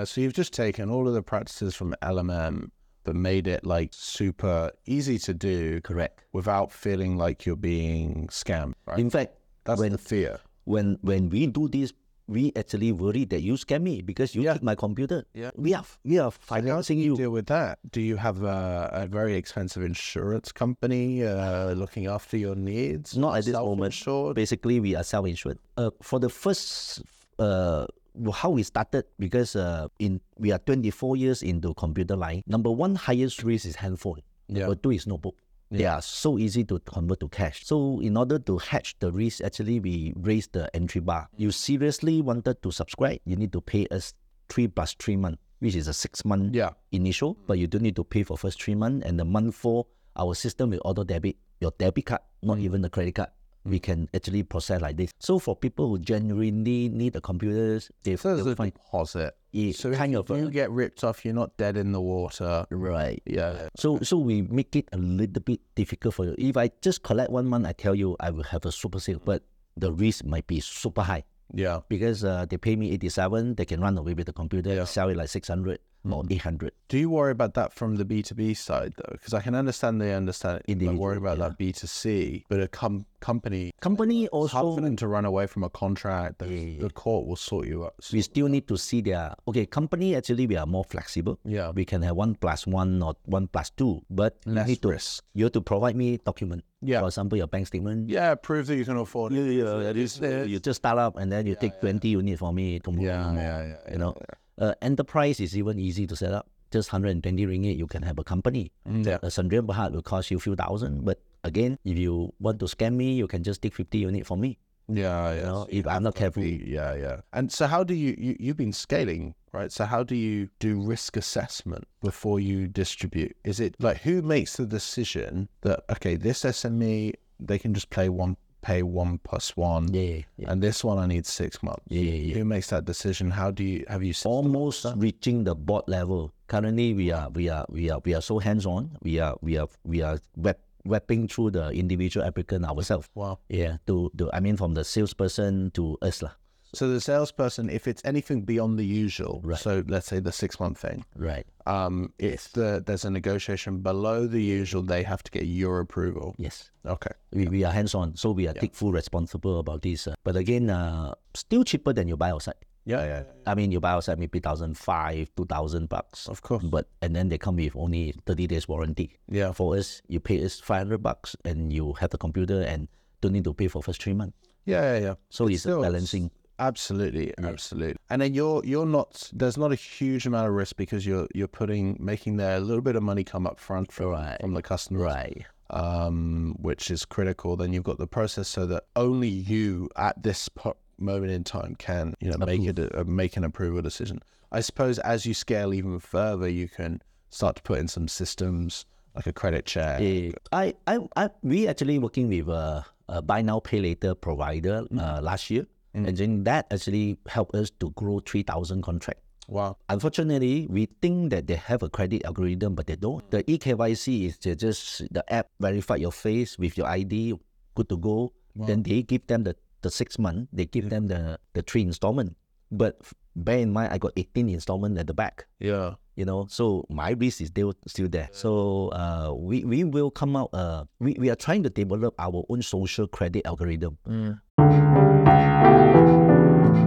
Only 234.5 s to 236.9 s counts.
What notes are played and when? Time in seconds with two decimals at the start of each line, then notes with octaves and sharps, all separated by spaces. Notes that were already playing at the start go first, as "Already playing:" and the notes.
234.58 C#2 D3
234.92 C#3 G3
235.26 C#2
235.61 B2 A3 E4 G4
235.94 E2 E3
236.28 C#3 F#3 B3 D4
236.62 A2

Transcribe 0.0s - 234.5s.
So you've just taken all of the practices from MLM, but made it like super easy to do Correct. without feeling like you're being scammed. Right. In fact, That's when the fear. when when we do this, we actually worry that you scam me because you Yeah. took my computer. Yeah. We are we are financing you. deal with that? Do you have a, a very expensive insurance company uh, looking after your needs? Not at this moment. Basically, we are self-insured. Uh, for the first, uh, how we started because uh, in we are 24 years into computer line. Number one highest risk is handphone. Yeah. Number two is notebook. They are so easy to convert to cash. So in order to hedge the risk, actually we raised the entry bar. You seriously wanted to subscribe, you need to pay us three plus three month, which is a six month Yeah. initial, but you don't need to pay for first three months. And the month four, our system will auto debit your debit card, not Mm. even the credit card we can actually process like this. So for people who genuinely need the computers, they so there's find deposit. It so kind of you get ripped off, you're not dead in the water. Right. Yeah. So so we make it a little bit difficult for you. If I just collect one month, I tell you I will have a super sale, but the risk might be super high. Yeah. Because uh, they pay me 87, they can run away with the computer, yeah. sell it like 600. Not hmm. 800. Do you worry about that from the B2B side though? Because I can understand they understand it. I worry about yeah. that B2C, but a com- company company also confident to run away from a contract. The, yeah, yeah. the court will sort you out. We still need to see their okay. Company actually we are more flexible. Yeah, we can have one plus one or one plus two, but Less you need to risk. you have to provide me document. Yeah. For example, your bank statement. Yeah, prove that you can afford it. Yeah, yeah, you just start up and then you take 20 units for me tomorrow. Yeah, yeah, yeah. You know, uh, enterprise is even easy to set up. Just 120 ringgit, you can have a company. Yeah. A Sendirian Berhad will cost you a few thousand. But again, if you want to scam me, you can just take 50 unit for me. Yeah, yeah. You know, if I'm not careful. yeah, yeah. And so, how do you, you you've been scaling, right? So, how do you do risk assessment before you distribute? Is it like who makes the decision that okay, this SME they can just play one, pay one plus one, Yeah, yeah. and this one I need six months. Yeah, yeah. Who makes that decision? How do you have you? almost reaching the board level. Currently, we are we are we are we are so hands on. We are we are we are web, webbing through the individual applicant ourselves. Wow. Yeah, to to I mean from the salesperson to us lah. So the salesperson, if it's anything beyond the usual, Right. so let's say the six month thing, Right. um, if the, there's a negotiation below the usual, they have to get your approval. Yes. Okay. We, we are hands on, so we are take full responsible about this. uh. but again, uh, still cheaper than you buy outside. Yeah, yeah, I mean, you buy outside maybe thousand five, two thousand bucks. of course. But and then they come with only thirty days warranty. Yeah. For us, you pay us five hundred bucks, and you have the computer and don't need to pay for first three months. Yeah, yeah, yeah. So it's still- balancing. Absolutely, absolutely. And then you're you're not there's not a huge amount of risk because you're you're putting making there a little bit of money come up front from Right. from the customer, Right. um, which is critical. Then you've got the process so that only you at this po- moment in time can you know make it a, a- make an approval decision. I suppose as you scale even further, you can start to put in some systems like a credit check. Eh, I, I, I, we actually working with a, a buy now pay later provider uh, last year, Mm. and then that actually helped us to grow three thousand contract. Wow. Unfortunately, we think that they have a credit algorithm, but they don't. The eKYC is just the app verify your face with your ID, good to go. Then they give them the, the six month, they give them the, the three installment. But bear in mind, I got 18 installment at the back Yeah. You know so my risk is still still there. So uh we we will come out uh we, we are trying to develop our own social credit algorithm.